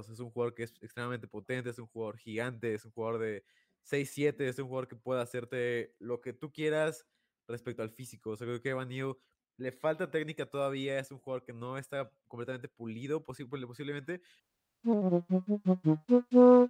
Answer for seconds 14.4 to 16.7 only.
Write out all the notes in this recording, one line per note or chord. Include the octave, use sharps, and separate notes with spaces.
A#3
G#3
F#3
F3
F#3
G#3
F#3
D#3
B3
B3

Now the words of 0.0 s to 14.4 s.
es un jugador que es extremadamente potente, es un jugador gigante, es un jugador de 6-7, es un jugador que puede hacerte lo que tú quieras respecto al físico. O sea, creo que Evan Neal le falta técnica todavía, es un jugador que no está completamente pulido posiblemente,